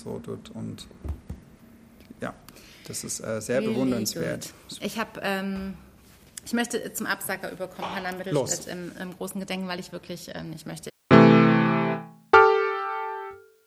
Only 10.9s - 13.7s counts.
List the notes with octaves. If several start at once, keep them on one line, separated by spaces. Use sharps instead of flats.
C3 E3 A3
G4 A4 D6 F6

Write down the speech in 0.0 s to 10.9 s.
So, dort und ja, das ist äh, sehr Really bewundernswert. good. Ich habe, ähm, ich möchte zum Absacker überkommen, Hannah. Mittelstädt im, im großen Gedenken, weil ich wirklich ähm, nicht möchte.